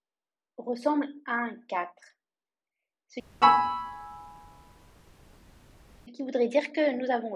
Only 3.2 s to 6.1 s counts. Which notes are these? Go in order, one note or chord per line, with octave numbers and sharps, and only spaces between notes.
G#5 B5 C#6 E6